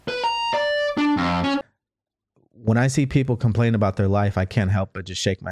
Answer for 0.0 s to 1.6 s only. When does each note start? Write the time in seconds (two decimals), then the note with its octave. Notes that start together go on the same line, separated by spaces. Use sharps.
0.08 B4
0.24 A#5
0.54 D5
0.97 D4
1.17 F2
1.44 C#4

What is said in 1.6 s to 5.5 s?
When I see people complain about their life, I can't help but just shake my